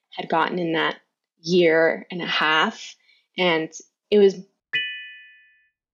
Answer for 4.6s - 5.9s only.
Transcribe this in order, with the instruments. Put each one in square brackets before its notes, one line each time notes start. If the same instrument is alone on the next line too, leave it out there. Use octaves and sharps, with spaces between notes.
[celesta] A6 B6 D#7 F#7